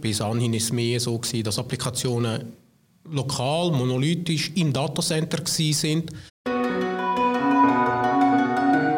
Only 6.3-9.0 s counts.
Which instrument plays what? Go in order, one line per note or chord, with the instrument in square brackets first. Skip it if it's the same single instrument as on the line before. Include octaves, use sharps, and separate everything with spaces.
[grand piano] B3 [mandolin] F#4
[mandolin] F#4
[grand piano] F#3
[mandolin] F#4
B4
[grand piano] B3 [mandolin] B4
[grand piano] C#3 [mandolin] F#4
[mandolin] B4
[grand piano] B2
[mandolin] F#5
[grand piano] B2 [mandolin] F#5
[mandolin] F#4
[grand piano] C#3
[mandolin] F#5
[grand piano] B2
[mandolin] F#4
[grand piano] C#3 [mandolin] F#5
[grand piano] D#3 [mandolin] F#5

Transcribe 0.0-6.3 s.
Bis anhin ist es mehr so dass Applikationen lokal, monolithisch im Datacenter sind